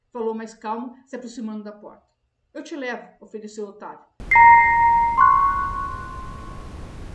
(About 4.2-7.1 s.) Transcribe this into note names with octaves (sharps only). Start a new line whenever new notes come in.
A#5 A#6 C7
C6 C#6 F#6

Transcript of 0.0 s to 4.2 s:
Falou mais calmo, se aproximando da porta. Eu te levo, ofereceu Otávio.